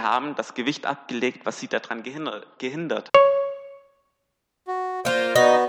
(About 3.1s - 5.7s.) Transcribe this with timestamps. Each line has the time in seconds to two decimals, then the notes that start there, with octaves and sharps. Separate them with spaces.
3.14 C#5
4.68 F#4
5.05 A#3 F4 C5
5.36 B3 D#4 F#4